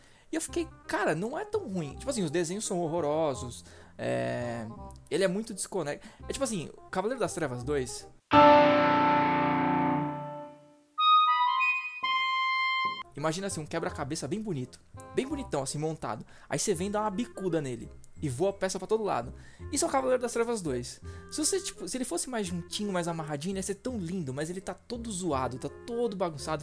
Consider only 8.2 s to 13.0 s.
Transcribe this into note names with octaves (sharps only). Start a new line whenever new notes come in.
F2 D3 D4 A5 E6
D#6
B5
C6
D#7
C6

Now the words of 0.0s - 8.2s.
E eu fiquei, cara, não é tão ruim. Tipo assim, os desenhos são horrorosos. É... Ele é muito desconectado. É tipo assim, Cavaleiro das Trevas 2.